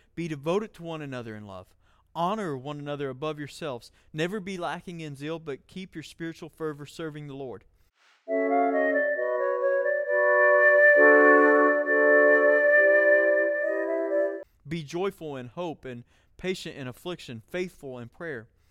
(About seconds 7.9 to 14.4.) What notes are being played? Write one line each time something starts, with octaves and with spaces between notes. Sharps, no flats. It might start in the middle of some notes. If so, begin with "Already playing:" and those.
C#4 F#4 A4 C#5 E5
F5
D#5
D5
F#4 B4 D#5
C#5
C#5
D5
F#4 B4 D5
D4 F#4 A4 C5
D4 F#4 A4 C5 D5
E4 G4 C5
E4 G4 C5 D#5
E5
D5